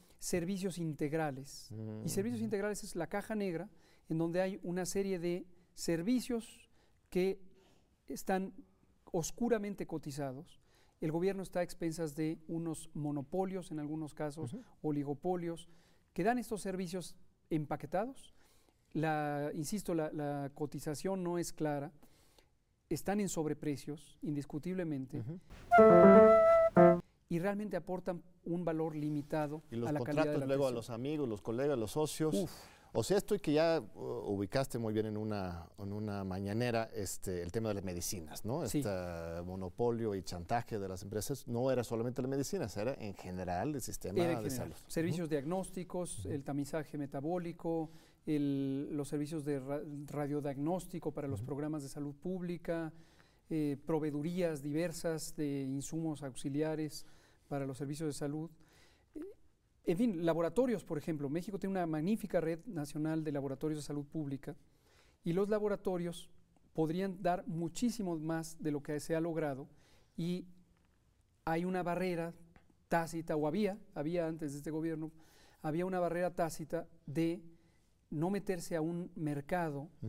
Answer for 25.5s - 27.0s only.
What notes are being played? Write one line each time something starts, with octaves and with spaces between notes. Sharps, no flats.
F5
A3 E5
F3
G3
A3
F3 E5